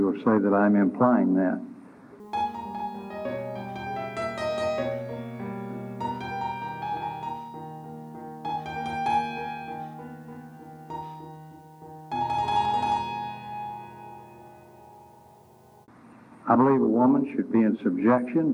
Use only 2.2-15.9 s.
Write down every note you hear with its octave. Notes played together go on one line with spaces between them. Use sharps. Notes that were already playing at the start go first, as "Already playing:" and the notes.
Already playing: G#3
A#3 G#5
A#5
G3
G#5
G3
D#5
B2 C#5
G3 G5
G5
C#3
E5
A#3 E5
D#5
A#3
D#5
B2 C#5
A#3
G3
B2
B3 A#5
G5
B3
A#5
D#3 A#5
G#5
D#3 G#5
A#5
A#3 A#5
D#3
A#3
D#3
D#3 G#5
G5
A#3
G5
A#3 G#5
A#3
D#3
B3
B3
D#3
D#3 A#5
D#3
D#3
D#3
B2 G#5
A#5
G#5
A#5
G#3
G#5
A#5
G#5
B3 A#5
G#5
A#5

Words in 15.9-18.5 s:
I believe a woman should be in subjection